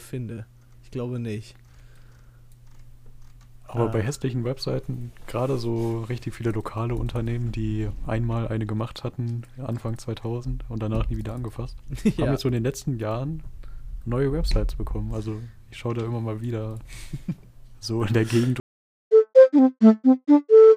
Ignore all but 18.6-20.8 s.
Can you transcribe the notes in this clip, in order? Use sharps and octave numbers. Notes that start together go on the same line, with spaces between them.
A4
C5
D4
C4
A3
C4
D4
A4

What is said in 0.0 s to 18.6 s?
finde. Ich glaube nicht. Aber bei hässlichen Webseiten, gerade so richtig viele lokale Unternehmen, die einmal eine gemacht hatten, Anfang 2000 und danach nie wieder angefasst, haben ja. jetzt so in den letzten Jahren neue Websites bekommen. Also ich schaue da immer mal wieder so in der Gegend